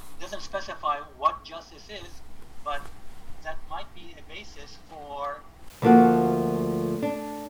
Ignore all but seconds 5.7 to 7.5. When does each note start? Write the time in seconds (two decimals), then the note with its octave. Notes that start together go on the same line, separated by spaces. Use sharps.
5.82 D2 F3 A3 A#3 F4 F#4
7.02 D4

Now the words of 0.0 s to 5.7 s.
Doesn't specify what justice is, but that might be a basis for